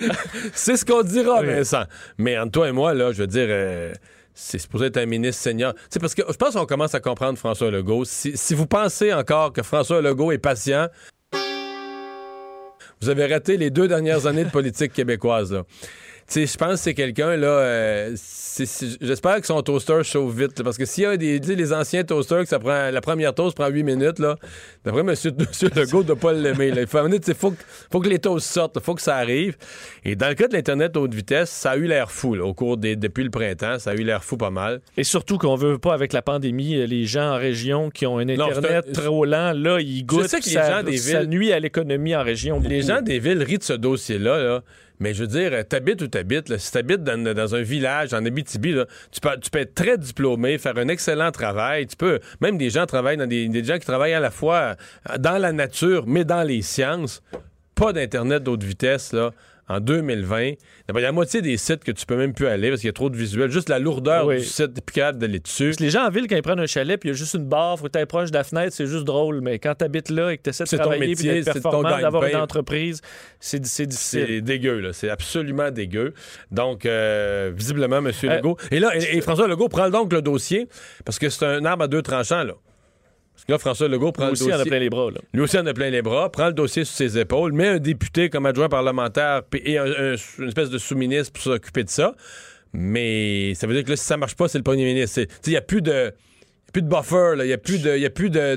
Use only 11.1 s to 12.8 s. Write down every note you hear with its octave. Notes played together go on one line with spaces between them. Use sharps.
C#4 G4 C#5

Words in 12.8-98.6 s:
vous avez raté les deux dernières années de politique québécoise. Tu sais, je pense que c'est quelqu'un, là, euh, c'est- c'est- j'espère que son toaster chauffe vite, là, parce que s'il y a des, tu sais, les anciens toasters, que ça prend, la première toast prend 8 minutes, là, d'après M. Legault, de pas l'aimer. Il faut, amener, tu sais, faut, que- faut que les toasts sortent, il faut que ça arrive. Et dans le cas de l'Internet haute vitesse, ça a eu l'air fou, là, au cours des, depuis le printemps, ça a eu l'air fou pas mal. Et surtout qu'on veut pas, avec la pandémie, euh, les gens en région qui ont un Internet c'est trop lent, là, ils goûtent. sais que puis les ça, gens des ça villes- nuit à l'économie en région. Les gens des villes rient de ce dossier-là, là. Mais je veux dire, euh, t'habites où t'habites, si t'habites dans, dans un village, en Abitibi, là, tu, peux, tu peux être très diplômé, faire un excellent travail, tu peux, même des gens travaillent dans des, des gens qui travaillent à la fois euh, dans la nature, mais dans les sciences, pas d'Internet d'haute vitesse, là, en 2020. D'abord, Il y a la moitié des sites que tu peux même plus aller parce qu'il y a trop de visuels. Juste la lourdeur Oui. du site, t'es plus capable d'aller dessus. Parce que les gens en ville, quand ils prennent un chalet, puis il y a juste une barre, faut que tu proche de la fenêtre, c'est juste drôle. Mais quand tu habites là et que tu essaies de travailler, puis d'être performant, d'avoir une entreprise, c'est c'est difficile. C'est dégueu, là. C'est absolument dégueu. Donc, euh, visiblement, M. Euh, Legault. Et là, et, et François Legault prend donc le dossier parce que c'est un arbre à deux tranchants, là. Parce que là, François Legault prend Lui le aussi, dossier. en a plein les bras. Là. Lui aussi en a plein les bras, prend le dossier sur ses épaules, met un député comme adjoint parlementaire et un- un- une espèce de sous-ministre pour s'occuper de ça. Mais ça veut dire que là, si ça marche pas, c'est le premier ministre. Il n'y a plus de. y a plus de buffer, il n'y a plus de- il y a plus de-